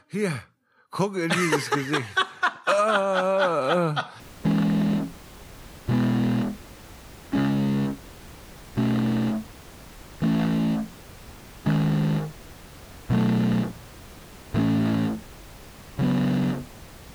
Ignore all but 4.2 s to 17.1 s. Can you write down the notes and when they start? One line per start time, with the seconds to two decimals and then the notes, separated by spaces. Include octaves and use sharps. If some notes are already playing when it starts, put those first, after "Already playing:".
4.45 E3 G#3 C#4
5.89 B2 G#3 B3
7.33 C#3 G#3 C#4
8.77 B2 A3 C#4
10.22 E3 A3 C#4
11.66 D#3 G#3 C#4
13.10 B2 F#3 A3
14.54 A2 E3 A3 C#4
15.99 C#3 F#3 B3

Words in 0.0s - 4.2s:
Hier, guck in dieses Gesicht. äh, äh,